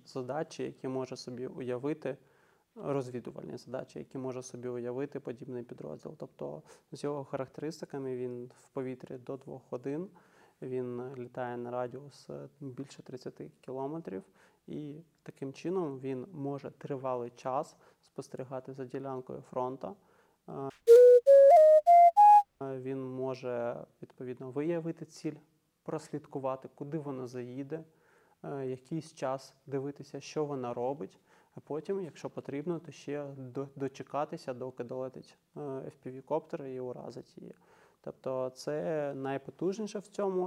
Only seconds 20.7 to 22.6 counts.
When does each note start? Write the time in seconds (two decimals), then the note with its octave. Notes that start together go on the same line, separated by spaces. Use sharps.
20.88 A#4
20.96 B4
21.27 C#5
21.51 F5
21.57 D#5
21.87 F5
22.17 G#5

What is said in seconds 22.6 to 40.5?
Він може відповідно виявити ціль, прослідкувати, куди вона заїде, е, якийсь час дивитися, що вона робить, а потім, якщо потрібно, то ще дочекатися, доки долетить е, FPV-коптер і уразить її. Тобто це найпотужніше в цьому.